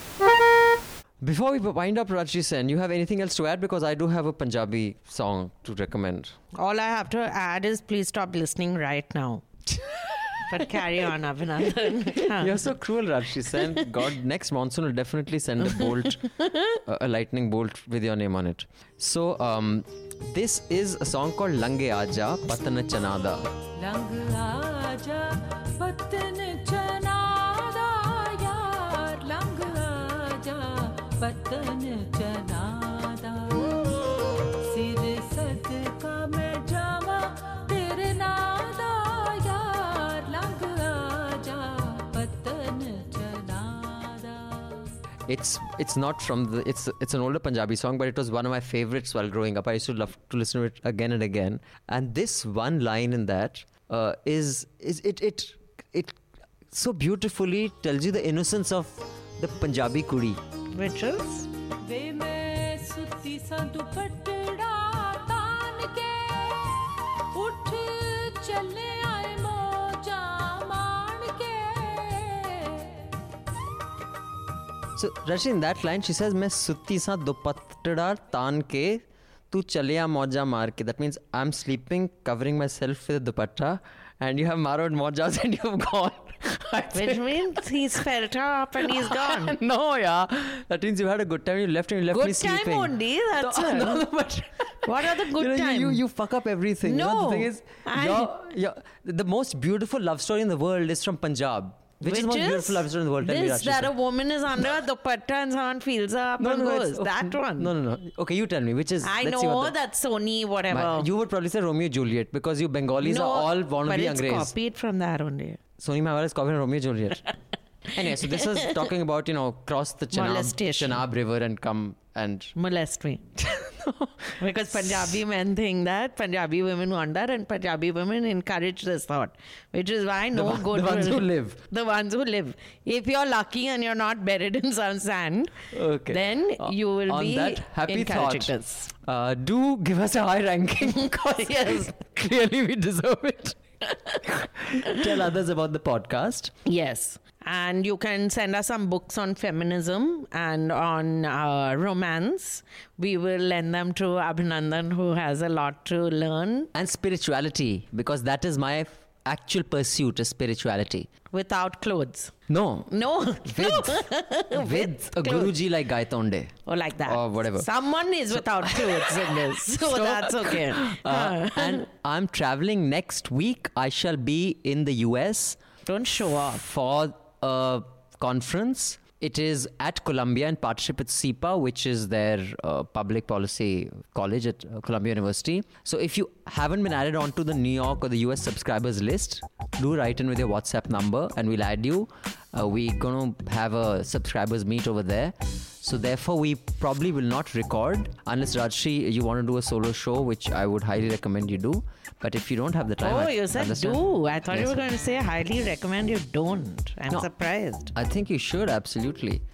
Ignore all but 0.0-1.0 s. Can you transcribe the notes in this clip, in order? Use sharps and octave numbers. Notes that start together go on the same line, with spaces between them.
G4
A#4
A#5
A#4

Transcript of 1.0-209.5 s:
Before we wind up, Rajji Sen, you have anything else to add? Because I do have a Punjabi song to recommend. All I have to add is please stop listening right now. but carry on, Abhinandan. You're so cruel, Rajji Sen. God, next monsoon will definitely send a bolt, a lightning bolt with your name on it. So, um, this is a song called Lange Aja Patana Chanada. Lange Aja It's it's not from the it's it's an older Punjabi song, but it was one of my favorites while growing up. I used to love to listen to it again and again. And this one line in that uh, is is it it it so beautifully tells you the innocence of the Punjabi kudi. Which is So Rashi, in that line, she says, "मैं सुत्ती सा दुपट्टा तान के तू चलिया मौजा मार के." That means I'm sleeping, covering myself with a dupatta, and you have marrowed mojas and you've gone. I which think- means he's felt her up and he's gone. no, yeah. That means you had a good time. You left and you left me Good time sleeping. only. That's No, it. no, no, but What are the good you, know, you- time? You, you fuck up everything. You know, the No, thing is, I- your, your, the most beautiful love story in the world is from Punjab. Which, is the most beautiful story in the world? Tell me, This that a woman is under the dupatta and someone feels her up and it's- goes. okay, That one. No, no, no. Okay, you tell me which is. I know the- that Sohni whatever. My- you would probably say Romeo Juliet because you Bengalis no, are all want to but be it's Angrez. copied from that only. Sohni Mahiwal is copying Romeo Juliet. anyway, so this is talking about you know cross the Chenab, Chenab River and come and Molest me. because Punjabi men think that Punjabi women wander and Punjabi women encourage this thought, which is why no one- good the ones will- who live. The ones who live. If you're lucky and you're not buried in some sand, okay. then you will on be that happy thought. Uh, do give us a high ranking because Yes. clearly we deserve it. Tell others about the podcast. Yes. And you can send us some books on feminism and on uh, romance. We will lend them to Abhinandan, who has a lot to learn. And spirituality, because that is my f- actual pursuit is spirituality. Without clothes. No. No. With, with a clothes. Guruji like Gaitonde. Or like that. Or whatever. Someone is without clothes in this. So, that's okay. Uh, and I'm traveling next week. I shall be in the US. Don't show off. For a conference. It is at Columbia in partnership with SIPA, which is their uh, public policy college at uh, Columbia University. So if you haven't been added onto the New York or the US subscribers list, do write in with your WhatsApp number and we'll add you. Uh, we're going to have a subscribers meet over there. So therefore, we probably will not record unless Rajyasree, you want to do a solo show, which I would highly recommend you do. But if you don't have the time, Oh, I you said understand. do. I thought you were going to say highly recommend you don't. I'm No. surprised. I think you should absolutely.